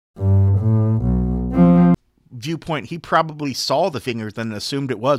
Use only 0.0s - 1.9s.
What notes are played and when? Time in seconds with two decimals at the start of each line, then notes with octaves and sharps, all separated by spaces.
0.18 G2
0.58 A2
1.03 B1
1.52 F3 C4